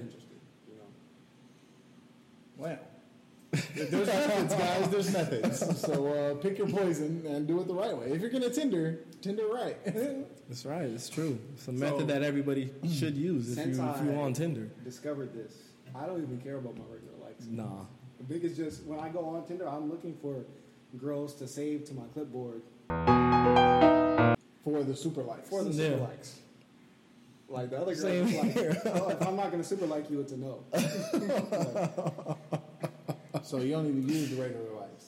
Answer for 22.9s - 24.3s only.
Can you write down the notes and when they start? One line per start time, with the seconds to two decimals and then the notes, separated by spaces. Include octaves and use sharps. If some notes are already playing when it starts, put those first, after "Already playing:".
Already playing: E2
23.07 B2 G#5
23.32 G#5
23.44 B3
23.56 G5
23.81 D#4 E5
24.18 A#2